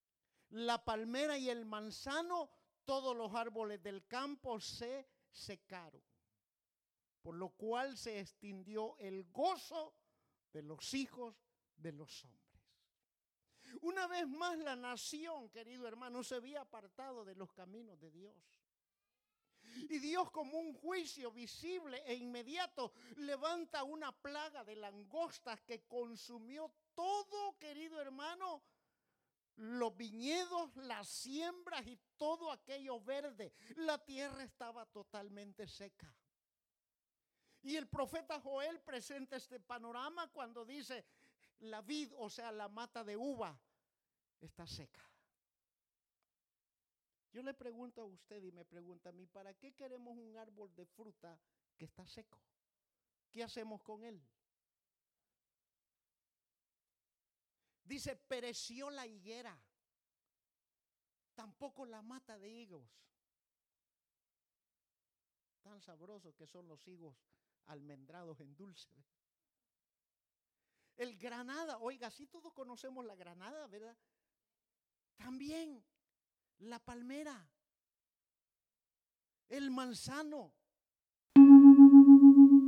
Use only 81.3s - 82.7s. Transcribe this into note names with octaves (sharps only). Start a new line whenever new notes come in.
C#4